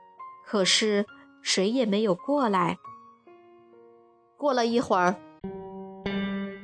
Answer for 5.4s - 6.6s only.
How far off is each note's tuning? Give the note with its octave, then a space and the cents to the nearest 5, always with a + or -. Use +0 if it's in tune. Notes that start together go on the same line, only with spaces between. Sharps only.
G3 -35
G3 +5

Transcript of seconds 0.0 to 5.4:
可是谁也没有过来。过了一会儿，